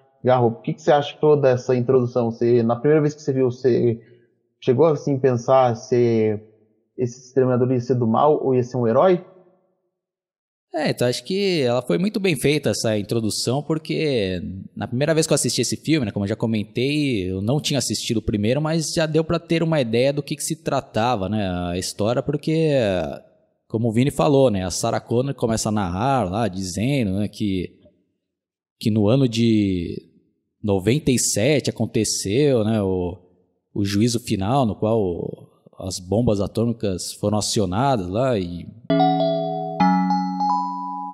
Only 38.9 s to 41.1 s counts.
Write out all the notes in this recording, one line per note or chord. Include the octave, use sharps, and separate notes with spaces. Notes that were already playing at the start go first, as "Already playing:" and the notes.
Already playing: E3 C#4 G#4 E5
F#5
E5
F#3 C#4 G#5
G#5
G#5
B5